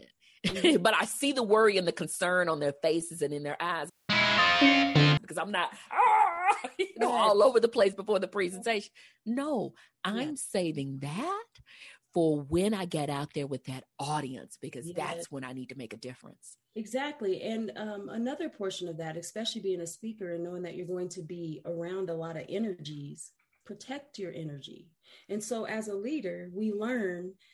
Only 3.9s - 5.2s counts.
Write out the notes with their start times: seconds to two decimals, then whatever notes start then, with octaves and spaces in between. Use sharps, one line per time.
4.10 G#3 E4
4.38 C4 F4 D#6 A6
4.61 C#4 C#7
4.96 D3 C4 F4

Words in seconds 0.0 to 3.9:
it. Mm-hmm. but I see the worry and the concern on their faces and in their eyes